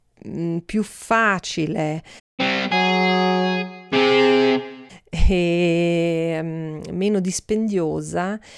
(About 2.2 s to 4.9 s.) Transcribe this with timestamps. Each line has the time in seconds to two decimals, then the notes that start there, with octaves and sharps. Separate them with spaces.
2.40 G3 C4
2.72 F#3 G#4
3.93 C3 C4 G#4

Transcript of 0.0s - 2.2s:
mm, più facile